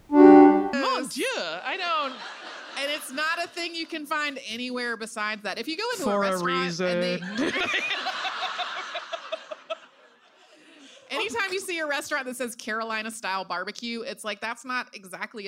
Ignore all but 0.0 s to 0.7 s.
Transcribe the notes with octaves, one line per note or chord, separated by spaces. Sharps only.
G3 D4 F#4 G4